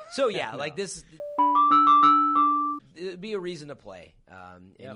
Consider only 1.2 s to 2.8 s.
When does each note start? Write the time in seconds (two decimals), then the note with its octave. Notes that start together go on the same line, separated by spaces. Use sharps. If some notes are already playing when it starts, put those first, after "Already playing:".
Already playing: D5
1.38 D4 B5
1.55 D6
1.71 D4 E6
1.87 D6
2.03 D4 E6
2.35 D4 D6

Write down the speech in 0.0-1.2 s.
So yeah, I like this,